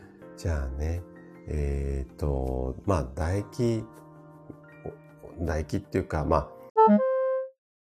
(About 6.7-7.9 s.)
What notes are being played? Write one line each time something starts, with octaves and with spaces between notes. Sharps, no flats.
A4
G#3
C5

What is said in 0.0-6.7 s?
じゃあね、えっ、ー、と、まあ、唾液、唾液っていうか、まあ、